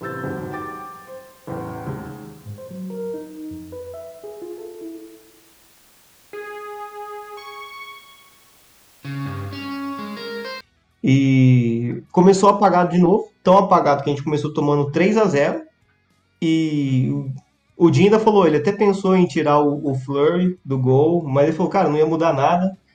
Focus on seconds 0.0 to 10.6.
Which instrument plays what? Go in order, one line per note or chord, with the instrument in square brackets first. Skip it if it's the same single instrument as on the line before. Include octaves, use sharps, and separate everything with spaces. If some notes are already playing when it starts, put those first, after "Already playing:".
[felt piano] A1 C3 C5 E6 G6 A6
G1 E2 G#2 F#3 G3
G5 D6 A6
C5
A1 E2 G5
D#2 G#3
[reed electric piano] G#2
C5
F#3
A#4
D#4
F2
B4
E5
G#4
F4
A4
E4
[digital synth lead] G#4
C#6
[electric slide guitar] C#3
G2
C#4
G#3
A#4
C5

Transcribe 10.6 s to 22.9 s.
e começou apagado de novo. Tão apagado que a gente começou tomando 3 a 0 E o Jim ainda falou, ele até pensou em tirar o, o Flurry do gol, mas ele falou, cara, não ia mudar nada.